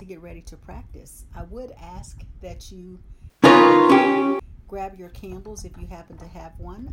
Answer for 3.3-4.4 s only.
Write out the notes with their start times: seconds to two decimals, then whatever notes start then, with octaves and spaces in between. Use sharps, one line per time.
3.44 C#4 D#4 F4 A#4 B4 C#5
3.89 C#4 G4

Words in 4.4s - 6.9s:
grab your candles if you happen to have one